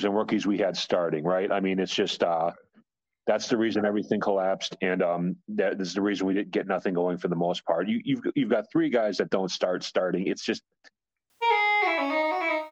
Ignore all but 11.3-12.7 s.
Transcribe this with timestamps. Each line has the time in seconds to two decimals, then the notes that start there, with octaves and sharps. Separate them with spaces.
11.42 A#4
11.51 G#4
11.83 F#4
11.87 E4
11.98 C#4
12.11 D#4
12.23 D#4
12.32 F#4
12.41 E4
12.49 D#4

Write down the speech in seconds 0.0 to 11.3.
and rookies we had starting. Right? I mean, it's just uh, that's the reason everything collapsed, and um, that is the reason we didn't get nothing going for the most part. You, you've you've got three guys that don't start starting. It's just,